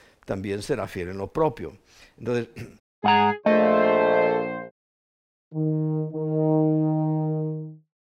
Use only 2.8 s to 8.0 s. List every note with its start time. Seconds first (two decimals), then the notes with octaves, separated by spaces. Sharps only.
3.04 G#2 G#4 F#5 A#5
3.46 A#1 A3 C5 D#5
5.53 D#3
6.12 D#3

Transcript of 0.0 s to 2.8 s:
también será fiel en lo propio. Entonces,